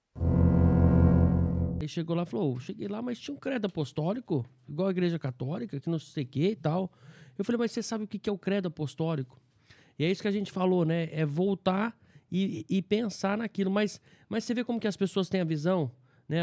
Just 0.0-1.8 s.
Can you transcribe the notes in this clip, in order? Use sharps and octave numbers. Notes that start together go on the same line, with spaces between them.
F1 E2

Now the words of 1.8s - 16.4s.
aí chegou lá e falou, cheguei lá, mas tinha um credo apostólico, igual a igreja católica, que não sei o que e tal. Eu falei, mas você sabe o que é o credo apostólico? E é isso que a gente falou, né, é voltar e, e pensar naquilo, mas, mas você vê como que as pessoas têm a visão, né,